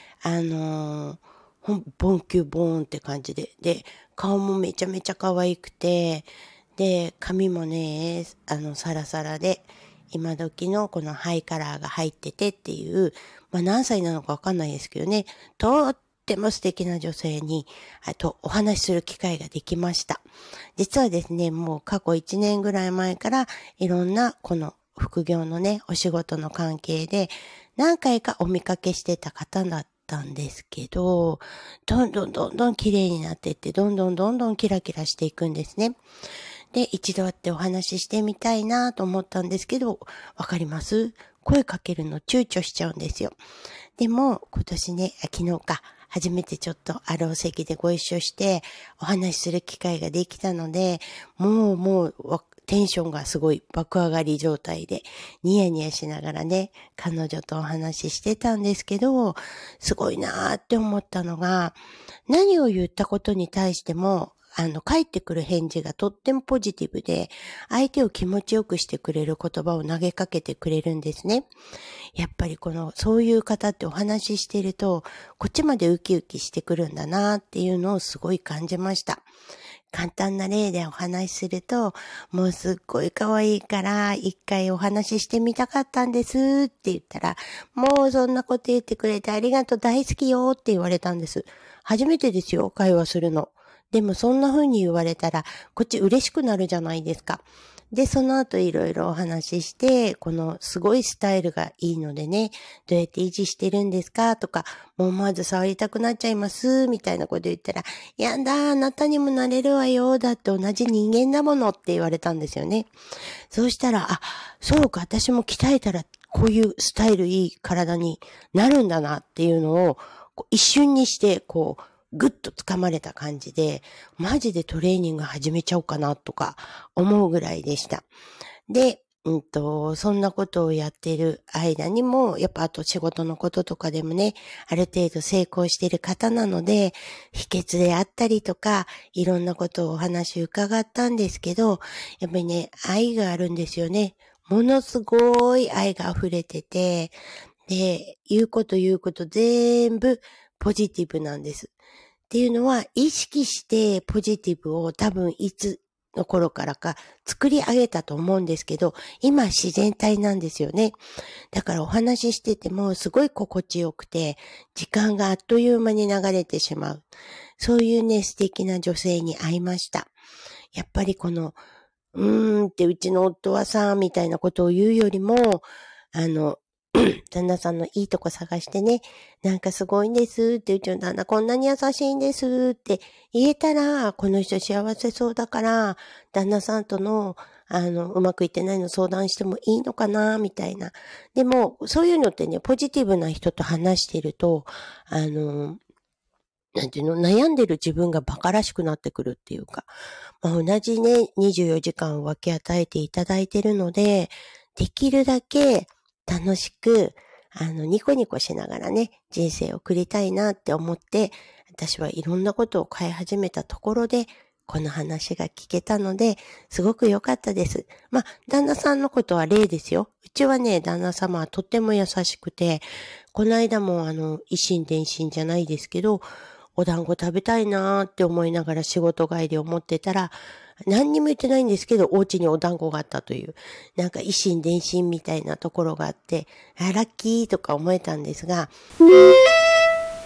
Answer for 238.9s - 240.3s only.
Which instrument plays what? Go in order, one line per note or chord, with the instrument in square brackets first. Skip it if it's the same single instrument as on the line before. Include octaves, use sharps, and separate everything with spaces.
[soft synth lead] E4
[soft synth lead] F#4 [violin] C5
[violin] E5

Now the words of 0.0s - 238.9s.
あのー、ボンキュボーンって感じで、で、顔もめちゃめちゃ可愛くて、で、髪もね、あの、サラサラで、今時のこのハイカラーが入っててっていう、まあ何歳なのかわかんないですけどね、とっても素敵な女性に、あとお話しする機会ができました。実はですね、もう過去1年ぐらい前から いろんなこの副業のね、お仕事の関係で何回かお見かけしてた方だったんですけど、どんどんどんどん綺麗になってって、どんどんどんどんキラキラしていくんですね。で、一度会ってお話ししてみたいなと思ったんですけど、わかります？声かけるの躊躇しちゃうんですよ。でも、今年ね、昨日か、初めてちょっとあるお席でご一緒してお話しする機会ができたので、もうもうテンションがすごい爆上がり状態で、ニヤニヤしながらね、彼女とお話ししてたんですけど、すごいなーって思ったのが、何を言ったことに対しても、あの、返ってくる返事がとってもポジティブで、相手を気持ちよくしてくれる言葉を投げかけてくれるんですね。やっぱりこの、そういう方ってお話ししてると、こっちまでウキウキしてくるんだなっていうのをすごい感じました。簡単な例でお話しすると、もうすっごい可愛いから、一回お話ししてみたかったんですって言ったら、もうそんなこと言ってくれてありがとう大好きよって言われたんです。初めてですよ、会話するの。でもそんな風に言われたら、こっち嬉しくなるじゃないですか。で、その後いろいろお話しして、このすごいスタイルがいいのでね、どうやって維持してるんですか？とか、もうまず触りたくなっちゃいます？みたいなこと言ったら、やだ、あなたにもなれるわよ。だって同じ人間だものって言われたんですよね。そうしたら、あ、そうか、私も鍛えたらこういうスタイルいい体になるんだなっていうのを、一瞬にして、こう、ぐっと掴まれた感じで、マジでトレーニング始めちゃおうかなとか思うぐらいでした。で、うんと、そんなことをやってる間にも、やっぱあと仕事のこととかでもね、ある程度成功してる方なので、秘訣であったりとか、いろんなことをお話伺ったんですけど、やっぱりね、愛があるんですよね。ものすごい愛が溢れてて、で、言うこと言うこと全部ポジティブなんです。っていうのは、意識してポジティブを多分いつの頃からか作り上げたと思うんですけど、今自然体なんですよね。だからお話ししててもすごい心地よくて、時間があっという間に流れてしまう。そういうね、素敵な女性に会いました。やっぱりこの、うーんってうちの夫はさ、みたいなことを言うよりも、あの、旦那さんのいいとこ探してね、なんかすごいんです。って言、うちの旦那こんなに優しいんですって言えたら、この人幸せそうだから、旦那さんとの、あの、うまくいってないの相談してもいいのかな、みたいな。でも、そういうのってね、ポジティブな人と話してると、あの、なんていうの、悩んでる自分が馬鹿らしくなってくるっていうか、まあ、同じね、24時間を分け与えていただいてるので、できるだけ楽しく、あの、ニコニコしながらね、人生を送りたいなって思って、私はいろんなことを変え始めたところで、この話が聞けたので、すごく良かったです。まあ、旦那さんのことは例ですよ。うちはね、旦那様はとっても優しくて、この間もあの、一心伝心じゃないですけど、お団子食べたいなーって思いながら仕事帰り思ってたら、何にも言ってないんですけど、お家にお団子があったという、なんか維心伝心みたいなところがあって、あ、ラッキーとか思えたんですが、